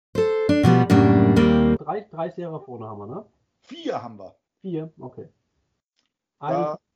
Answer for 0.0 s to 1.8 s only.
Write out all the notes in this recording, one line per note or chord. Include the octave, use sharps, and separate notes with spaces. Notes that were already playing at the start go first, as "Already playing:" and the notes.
A4 C5
D4
B2 F3 G3 B3
F#2 A2 C#3 G3 A#3 D4
D#2 G3 A#3 C4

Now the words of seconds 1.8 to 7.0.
Drei, drei Seraphone haben wir, ne? vier haben wir. Vier, okay. Ja. Eine